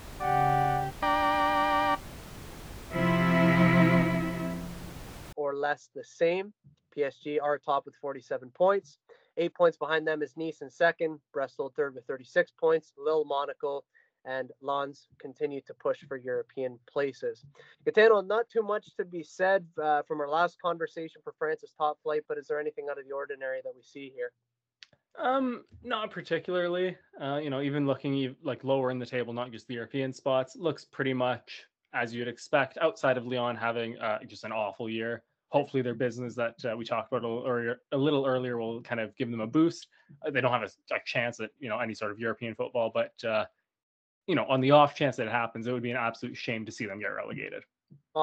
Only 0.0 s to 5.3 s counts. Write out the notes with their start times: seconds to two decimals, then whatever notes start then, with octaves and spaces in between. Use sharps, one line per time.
0.21 C#3 G4 D5 F#5
1.03 D4 D5 G5 A#5
2.91 C3 F3 E4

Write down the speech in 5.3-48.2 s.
or less the same. PSG are top with 47 points. Eight points behind them is Nice in second, Brest third with 36 points. Lille, Monaco, and Lens continue to push for European places. Gaetano, not too much to be said uh, from our last conversation for France's top flight, but is there anything out of the ordinary that we see here? Um, not particularly. Uh, you know, even looking like lower in the table, not just the European spots, looks pretty much as you'd expect, outside of Lyon having uh, just an awful year. Hopefully, their business that uh, we talked about a little, earlier, a little earlier will kind of give them a boost. Uh, they don't have a, a, chance at you know any sort of European football, but uh, you know, on the off chance that it happens, it would be an absolute shame to see them get relegated. Oh,